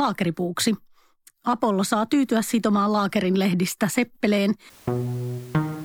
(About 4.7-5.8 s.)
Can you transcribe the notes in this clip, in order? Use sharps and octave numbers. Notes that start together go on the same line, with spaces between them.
B2
D#3